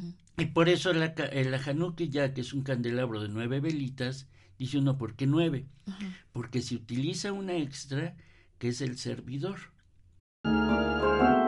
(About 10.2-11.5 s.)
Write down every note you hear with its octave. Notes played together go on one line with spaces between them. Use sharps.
D2 A3 D#4 G#4 F6
A#3 D4 E4 D6
G#3 C5
B3 C4 F#4 A4 C5 E5